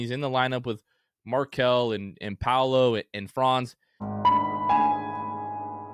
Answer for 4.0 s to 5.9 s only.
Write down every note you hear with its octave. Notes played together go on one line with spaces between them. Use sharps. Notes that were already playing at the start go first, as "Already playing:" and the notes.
Already playing: G#1 G#2
B5
G#5